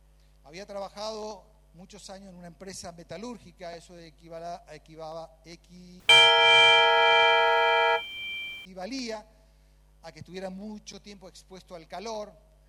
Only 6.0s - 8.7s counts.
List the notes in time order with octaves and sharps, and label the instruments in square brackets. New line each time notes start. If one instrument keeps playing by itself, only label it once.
[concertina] A#4 E5 G#5 [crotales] D7 G7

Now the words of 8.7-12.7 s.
a que estuviera mucho tiempo expuesto al calor,